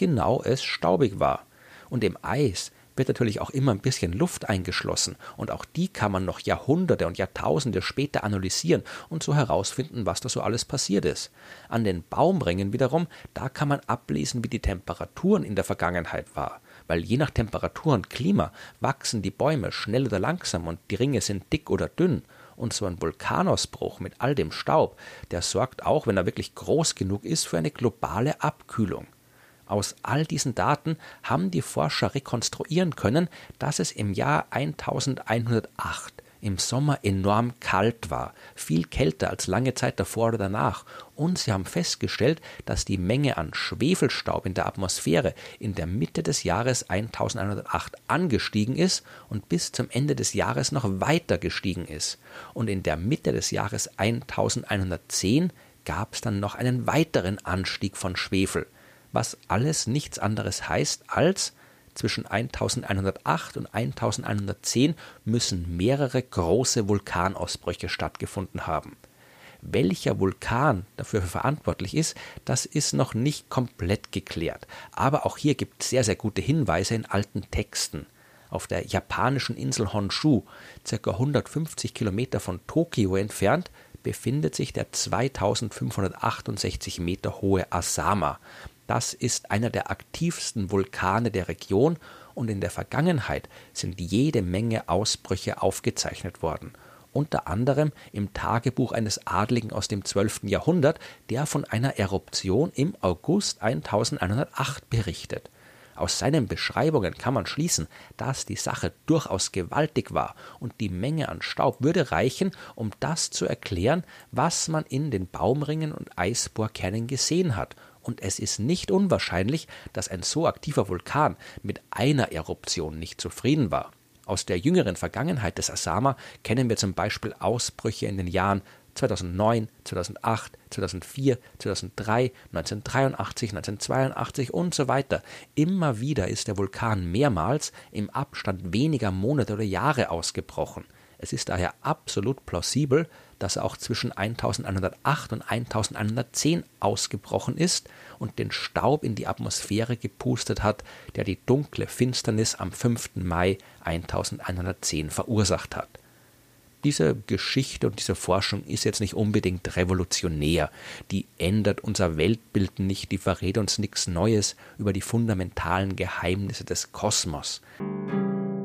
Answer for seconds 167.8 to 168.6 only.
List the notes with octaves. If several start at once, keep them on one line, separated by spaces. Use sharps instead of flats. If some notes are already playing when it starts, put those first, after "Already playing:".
Already playing: D2 G3
C#3 E3 G3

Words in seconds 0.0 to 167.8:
genau es staubig war. Und im Eis wird natürlich auch immer ein bisschen Luft eingeschlossen und auch die kann man noch Jahrhunderte und Jahrtausende später analysieren und so herausfinden, was da so alles passiert ist. An den Baumringen wiederum, da kann man ablesen, wie die Temperaturen in der Vergangenheit war, weil je nach Temperatur und Klima wachsen die Bäume schnell oder langsam und die Ringe sind dick oder dünn und so ein Vulkanausbruch mit all dem Staub, der sorgt auch, wenn er wirklich groß genug ist, für eine globale Abkühlung. Aus all diesen Daten haben die Forscher rekonstruieren können, dass es im Jahr 1108 im Sommer enorm kalt war, viel kälter als lange Zeit davor oder danach, und sie haben festgestellt, dass die Menge an Schwefelstaub in der Atmosphäre in der Mitte des Jahres 1108 angestiegen ist und bis zum Ende des Jahres noch weiter gestiegen ist. Und in der Mitte des Jahres 1110 gab es dann noch einen weiteren Anstieg von Schwefel was alles nichts anderes heißt als zwischen 1108 und 1110 müssen mehrere große Vulkanausbrüche stattgefunden haben. Welcher Vulkan dafür verantwortlich ist, das ist noch nicht komplett geklärt. Aber auch hier gibt es sehr, sehr gute Hinweise in alten Texten. Auf der japanischen Insel Honshu, ca. 150 Kilometer von Tokio entfernt, befindet sich der 2568 Meter hohe Asama. Das ist einer der aktivsten Vulkane der Region und in der Vergangenheit sind jede Menge Ausbrüche aufgezeichnet worden. Unter anderem im Tagebuch eines Adligen aus dem 12. Jahrhundert, der von einer Eruption im August 1108 berichtet. Aus seinen Beschreibungen kann man schließen, dass die Sache durchaus gewaltig war und die Menge an Staub würde reichen, um das zu erklären, was man in den Baumringen und Eisbohrkernen gesehen hat. Und es ist nicht unwahrscheinlich, dass ein so aktiver Vulkan mit einer Eruption nicht zufrieden war. Aus der jüngeren Vergangenheit des Asama kennen wir zum Beispiel Ausbrüche in den Jahren 2009, 2008, 2004, 2003, 1983, 1982 und so weiter. Immer wieder ist der Vulkan mehrmals im Abstand weniger Monate oder Jahre ausgebrochen. Es ist daher absolut plausibel, dass er auch zwischen 1108 und 1110 ausgebrochen ist und den Staub in die Atmosphäre gepustet hat, der die dunkle Finsternis am 5. Mai 1110 verursacht hat. Diese Geschichte und diese Forschung ist jetzt nicht unbedingt revolutionär. Die ändert unser Weltbild nicht, die verrät uns nichts Neues über die fundamentalen Geheimnisse des Kosmos.